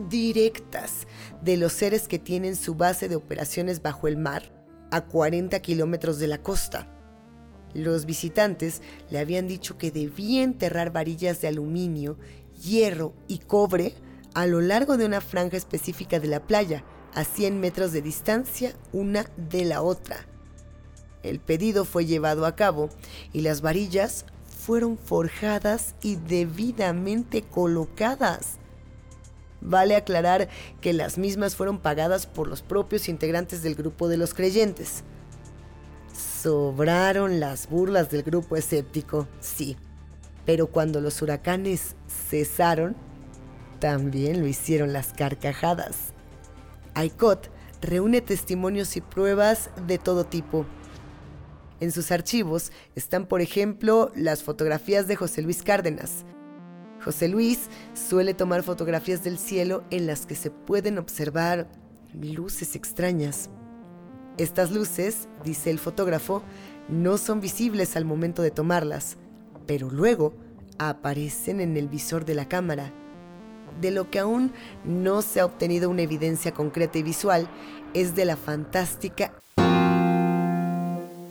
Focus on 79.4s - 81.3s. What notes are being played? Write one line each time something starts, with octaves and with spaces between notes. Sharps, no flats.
F3 A#3 C4 F4 F#4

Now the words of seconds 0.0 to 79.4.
directas de los seres que tienen su base de operaciones bajo el mar a 40 kilómetros de la costa. Los visitantes le habían dicho que debía enterrar varillas de aluminio, hierro y cobre a lo largo de una franja específica de la playa, a 100 metros de distancia una de la otra. El pedido fue llevado a cabo y las varillas fueron forjadas y debidamente colocadas. Vale aclarar que las mismas fueron pagadas por los propios integrantes del grupo de los creyentes. Sobraron las burlas del grupo escéptico, sí, pero cuando los huracanes cesaron, también lo hicieron las carcajadas. Aikot reúne testimonios y pruebas de todo tipo en sus archivos están, por ejemplo, las fotografías de José Luis Cárdenas. José Luis suele tomar fotografías del cielo en las que se pueden observar luces extrañas. Estas luces, dice el fotógrafo, no son visibles al momento de tomarlas, pero luego aparecen en el visor de la cámara. De lo que aún no se ha obtenido una evidencia concreta y visual es de la fantástica